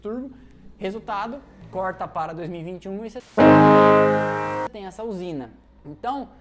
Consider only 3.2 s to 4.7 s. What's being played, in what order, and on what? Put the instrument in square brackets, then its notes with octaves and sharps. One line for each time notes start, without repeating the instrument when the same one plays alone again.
[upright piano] G#2 D#3 C4 [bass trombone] G#3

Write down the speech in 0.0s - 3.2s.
turbo. Resultado, corta para 2021 e você